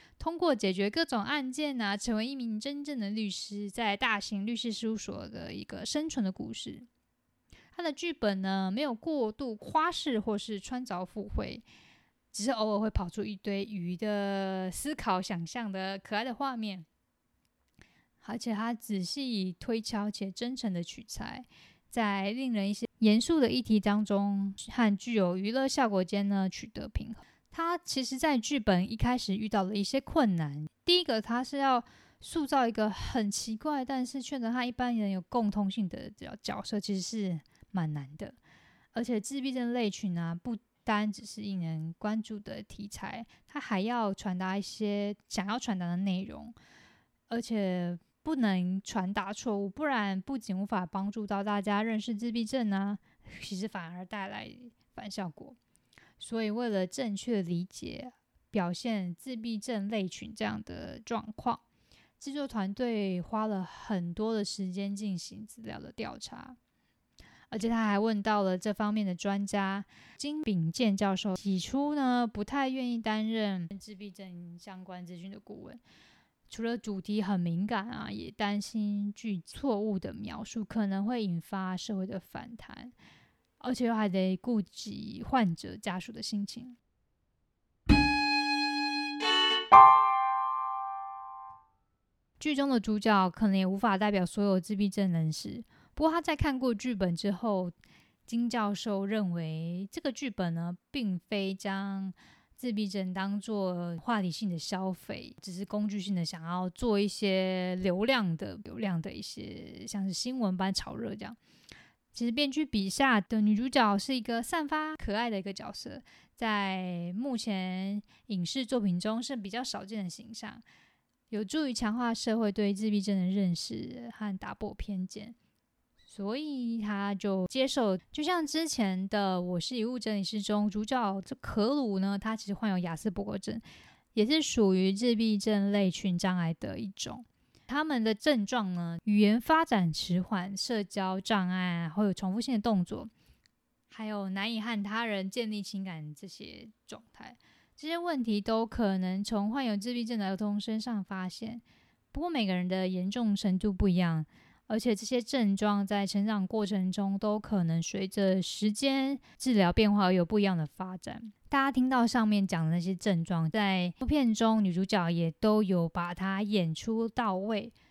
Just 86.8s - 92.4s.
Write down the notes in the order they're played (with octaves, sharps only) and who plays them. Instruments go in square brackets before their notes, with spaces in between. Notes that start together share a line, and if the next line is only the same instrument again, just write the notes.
[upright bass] D4 [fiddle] G#5
[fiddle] F#4 A4
[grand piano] G5 A5 C6 D6